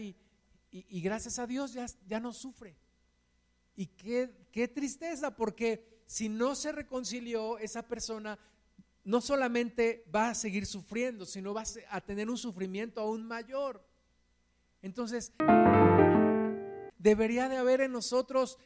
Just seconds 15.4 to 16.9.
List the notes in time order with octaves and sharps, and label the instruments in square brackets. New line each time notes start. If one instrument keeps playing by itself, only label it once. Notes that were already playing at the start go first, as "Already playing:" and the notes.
Already playing: [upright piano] D#4
[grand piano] A3 [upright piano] F4
[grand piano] G2
[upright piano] A4
[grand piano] F3
[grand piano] D#4 [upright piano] G4
[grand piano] A3